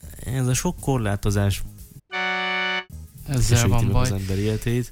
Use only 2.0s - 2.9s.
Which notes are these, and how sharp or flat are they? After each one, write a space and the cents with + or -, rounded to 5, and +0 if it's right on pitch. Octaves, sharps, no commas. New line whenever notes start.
F#3 +0 D5 +0 F#5 +0